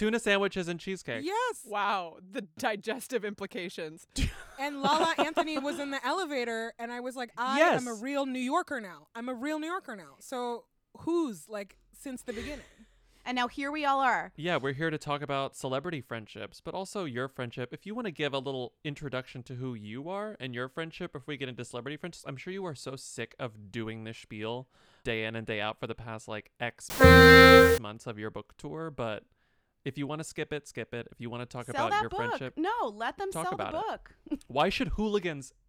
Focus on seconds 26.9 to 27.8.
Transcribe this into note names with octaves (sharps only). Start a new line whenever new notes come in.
E2 C4 A#4 C5